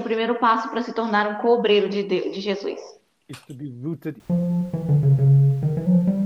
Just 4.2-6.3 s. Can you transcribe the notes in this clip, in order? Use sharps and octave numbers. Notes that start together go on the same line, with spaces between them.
F3
E3
D3
C#3
C#3
D#3
E3
F#3
F3
G3